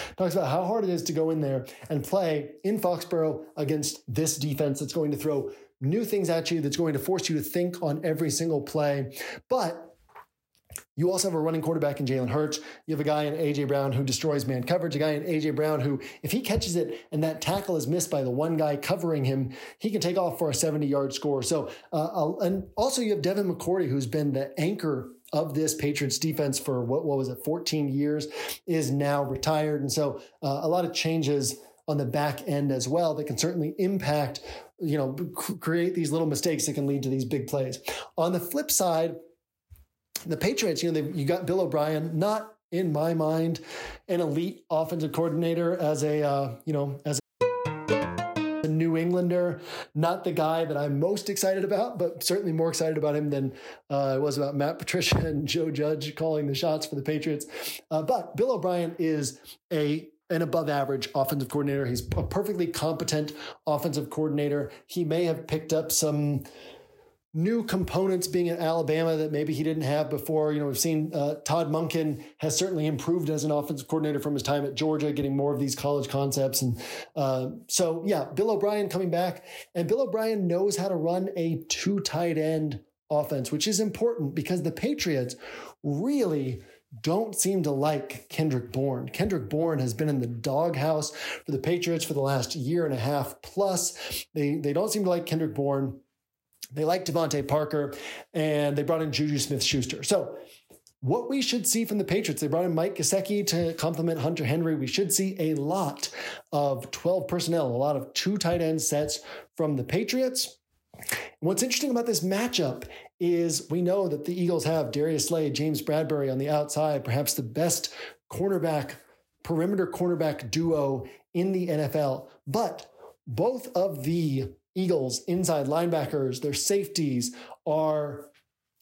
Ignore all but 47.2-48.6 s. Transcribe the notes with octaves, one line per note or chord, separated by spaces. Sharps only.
B4
D#3
D4 A4 C#5
F2
F4
D#4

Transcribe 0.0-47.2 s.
talks about how hard it is to go in there and play in Foxborough against this defense that's going to throw new things at you, that's going to force you to think on every single play. But you also have a running quarterback in Jalen Hurts. You have a guy in AJ Brown who destroys man coverage, a guy in AJ Brown who, if he catches it and that tackle is missed by the one guy covering him, he can take off for a 70 yard score. So, uh, and also you have Devin McCourty, who's been the anchor of this Patriots defense for what, what was it, 14 years, is now retired. And so uh, a lot of changes on the back end as well that can certainly impact, you know, create these little mistakes that can lead to these big plays. On the flip side, the Patriots, you know, you got Bill O'Brien, not in my mind, an elite offensive coordinator as a uh, you know as